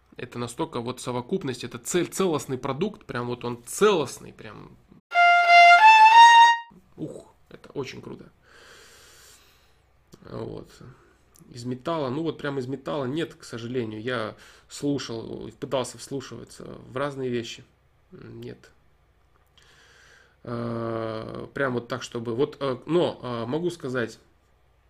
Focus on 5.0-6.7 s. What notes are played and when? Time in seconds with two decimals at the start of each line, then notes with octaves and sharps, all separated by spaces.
5.13 F5
5.47 F5
5.81 A5
6.14 A#5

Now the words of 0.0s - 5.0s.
Это настолько вот совокупность, это цель, целостный продукт, прям вот он целостный, прям,